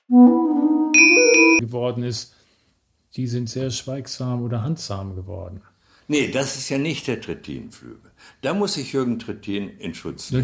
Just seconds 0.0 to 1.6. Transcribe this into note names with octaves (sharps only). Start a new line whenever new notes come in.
B3
E4
D#4
D4
D#4
D#7
E4 D7
F4
B4
A#4
E4 D#7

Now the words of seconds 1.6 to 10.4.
geworden ist. Die sind sehr schweigsam oder handsam geworden. Nee, das ist ja nicht der Trittinflügel. Da muss ich Jürgen Trittin in Schutz nehmen.